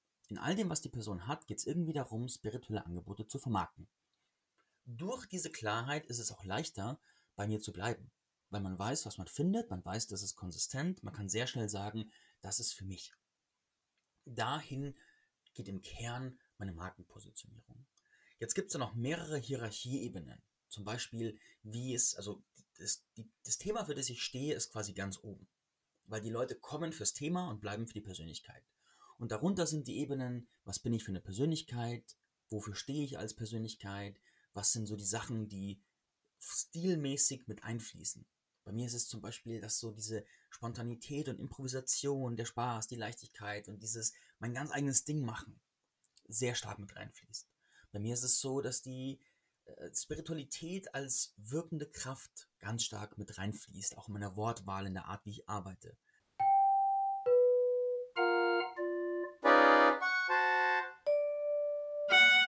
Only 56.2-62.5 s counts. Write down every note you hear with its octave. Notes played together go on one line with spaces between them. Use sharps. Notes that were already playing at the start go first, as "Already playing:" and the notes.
G5
B4
F4 A#4 F5 F#5 A#5 F6
F4 D5
C#4 D#4 F4 G#4 B4 D5
F#5 C#6
F#4 C5 A5
D5
F#5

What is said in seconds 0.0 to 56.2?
In all dem, was die Person hat, geht es irgendwie darum, spirituelle Angebote zu vermarkten. Durch diese Klarheit ist es auch leichter, bei mir zu bleiben. Weil man weiß, was man findet, man weiß, das ist konsistent, man kann sehr schnell sagen, das ist für mich. Dahin geht im Kern meine Markenpositionierung. Jetzt gibt es da noch mehrere Hierarchieebenen. Zum Beispiel, wie es, also das, die, das Thema, für das ich stehe, ist quasi ganz oben. Weil die Leute kommen fürs Thema und bleiben für die Persönlichkeit. Und darunter sind die Ebenen, was bin ich für eine Persönlichkeit, wofür stehe ich als Persönlichkeit, was sind so die Sachen, die stilmäßig mit einfließen. Bei mir ist es zum Beispiel, dass so diese Spontanität und Improvisation, der Spaß, die Leichtigkeit und dieses mein ganz eigenes Ding machen, sehr stark mit reinfließt. Bei mir ist es so, dass die äh, Spiritualität als wirkende Kraft ganz stark mit reinfließt, auch in meiner Wortwahl, in der Art, wie ich arbeite.